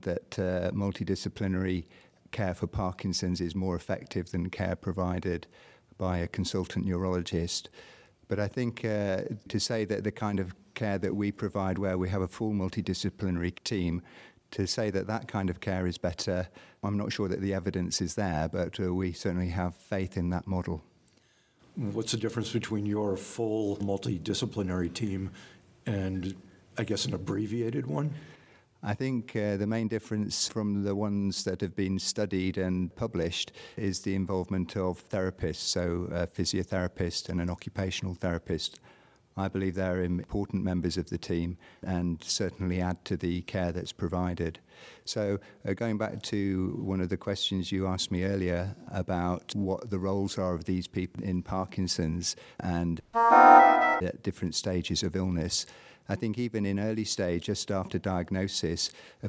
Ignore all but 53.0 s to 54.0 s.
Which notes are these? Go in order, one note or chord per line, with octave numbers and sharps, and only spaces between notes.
A#3
B3 C4 D#4 F4
E5
E5